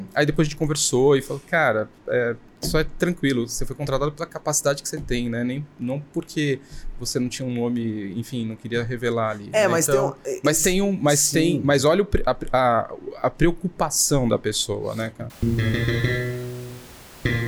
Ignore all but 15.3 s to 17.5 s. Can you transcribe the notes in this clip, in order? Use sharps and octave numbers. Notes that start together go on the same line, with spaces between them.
A#2
A2
A#2
A#2
B2
A#2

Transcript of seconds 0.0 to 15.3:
aí depois a gente conversou e falou, cara, é, só é tranquilo, você foi contratado pela capacidade que você tem, né? Nem, não porque você não tinha um nome, enfim, não queria revelar ali. É, né? mas então, tem um, Mas tem um. Mas sim. tem. Mas olha o, a, a, a preocupação da pessoa, né, cara?